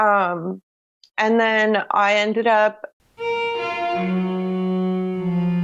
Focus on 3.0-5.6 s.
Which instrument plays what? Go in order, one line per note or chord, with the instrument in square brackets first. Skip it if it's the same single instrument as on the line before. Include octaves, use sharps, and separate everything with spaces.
[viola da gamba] A#4
F4
F#3
F3